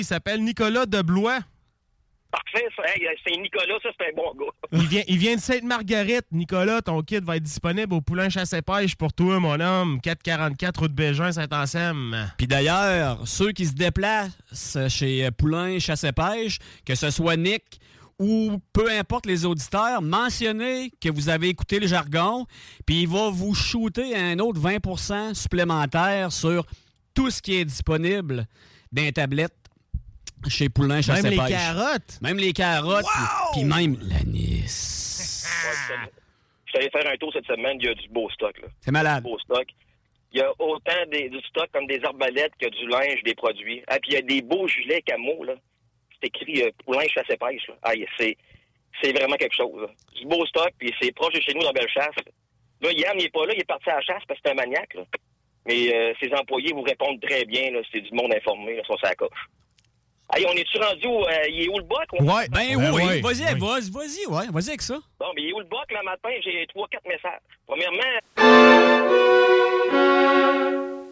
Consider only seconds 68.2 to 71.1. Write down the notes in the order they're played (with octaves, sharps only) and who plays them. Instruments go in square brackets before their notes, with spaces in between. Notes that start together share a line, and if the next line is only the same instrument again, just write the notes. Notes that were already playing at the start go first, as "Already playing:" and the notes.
[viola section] B3 F4 A4 C5 D5 A5
F#4 B4
C#4 F#4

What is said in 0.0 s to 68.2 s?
Il s'appelle Nicolas de Blois. Parfait, ça. Hey, c'est Nicolas, ça, c'est un bon gars. Il vient, il vient de Sainte-Marguerite. Nicolas, ton kit va être disponible au Poulain Chasse et Pêche pour toi, mon homme. 444 route Bégin, Saint-Anselme. Puis d'ailleurs, ceux qui se déplacent chez Poulain Chasse et Pêche, que ce soit Nick ou peu importe les auditeurs, mentionnez que vous avez écouté le jargon, puis il va vous shooter un autre 20% supplémentaire sur tout ce qui est disponible d'un tablette chez Poulain Même les Pêche. carottes. Même les carottes, puis puis même l'anis. Je suis allé faire un tour cette semaine, il y a du beau stock, là. C'est malade. Du beau stock. Il y a autant des, du stock comme des arbalètes que du linge, des produits. Ah, puis il y a des beaux gilets camo, là. C'est écrit euh, Poulain chasse et pêche, là. Ah, c'est, c'est vraiment quelque chose, là. Du beau stock, puis c'est proche de chez nous dans Bellechasse. Là, Yann, il est pas là, il est parti à la chasse parce que c'est un maniaque, là. Mais euh, ses employés vous répondent très bien. C'est du monde informé, là, sur sa coche. Hey, on est-tu rendu où? euh, il est où le boc? on- Ben, Ben oui, oui, vas-y, oui. vas-y, vas-y, ouais, vas-y avec ça. Bon, mais il est où le boc, là, matin? J'ai trois, quatre messages. Premièrement,